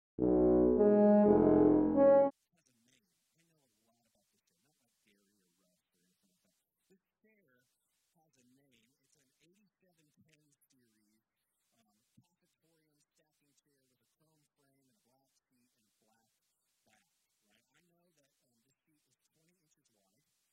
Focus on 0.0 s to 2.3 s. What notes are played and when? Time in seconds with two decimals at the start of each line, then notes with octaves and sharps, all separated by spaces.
0.19 B1
0.77 G#3
1.26 F1
1.95 C#4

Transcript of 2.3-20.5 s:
has a name. I know a lot about this chair, not like Gary or Russ or anything like that. This chair has a name. It's an 8710 series um, cafetorium stacking chair with a chrome frame and a black seat and a black back. Right? I know that um, this seat is 20 inches wide.